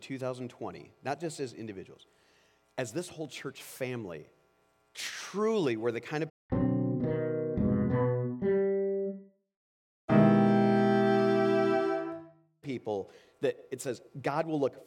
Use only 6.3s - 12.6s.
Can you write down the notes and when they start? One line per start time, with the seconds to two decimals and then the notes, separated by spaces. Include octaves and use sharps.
6.52 B2 D3 F#3 C4
7.00 B2 D#3
7.57 C2 F2 G#2 B2
7.90 B2 B3
8.42 G3
10.09 B2 D#3 G#3 E4 G4